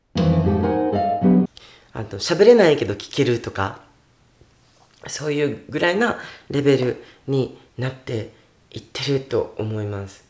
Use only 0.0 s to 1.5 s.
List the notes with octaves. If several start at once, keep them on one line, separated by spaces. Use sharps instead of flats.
F2 A2 D#3 E3 C5
F2 G#2 G4 A4
D#4 A#4 C5 F#5 G#5
A4 D5 D#5 F5
D3 F#3 B3 G4